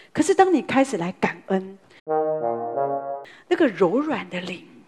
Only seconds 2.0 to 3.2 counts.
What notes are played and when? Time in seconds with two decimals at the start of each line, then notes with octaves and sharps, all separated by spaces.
2.09 D#3
2.41 A#2
2.75 C#3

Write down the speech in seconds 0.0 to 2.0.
可是当你开始来感恩，